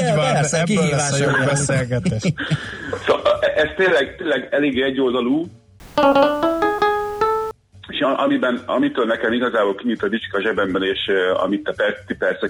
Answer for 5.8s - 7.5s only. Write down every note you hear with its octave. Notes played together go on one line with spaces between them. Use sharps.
D4
C#4
C#4
D4
E4
G#4
G#4
A4